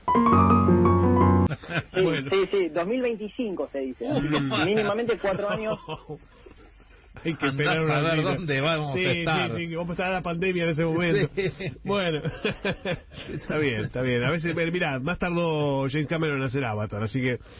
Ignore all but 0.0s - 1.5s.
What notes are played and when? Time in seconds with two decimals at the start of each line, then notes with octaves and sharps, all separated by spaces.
0.08 B5
0.15 A#3 C6
0.26 C#6
0.32 F#2 D#6
0.38 D6
0.50 A#3 D#6
0.68 F3
0.85 F#2 C#6
1.03 B3
1.16 B5
1.21 F#2 C6